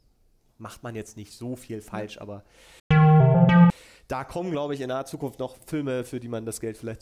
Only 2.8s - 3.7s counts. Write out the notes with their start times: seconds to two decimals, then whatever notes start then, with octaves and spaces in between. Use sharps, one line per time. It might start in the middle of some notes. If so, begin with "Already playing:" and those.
2.91 D#3
3.20 C3
3.34 F3
3.49 F3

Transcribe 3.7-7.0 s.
da kommen, glaube ich, in naher Zukunft noch Filme, für die man das Geld vielleicht